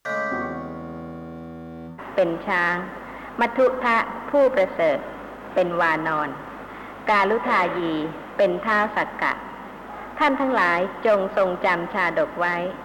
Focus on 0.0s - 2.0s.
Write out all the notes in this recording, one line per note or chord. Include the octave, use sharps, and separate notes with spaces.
C#3 G#3 A3 D6 G6 B6
E2 C4 F#4 G5 C#6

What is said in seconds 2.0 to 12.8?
เป็นช้างมัทุทะผู้ประเสริฐเป็นวานอนกาลุทายีเป็นท้าสักกะท่านทั้งหลายจงทรงจำชาดกไว้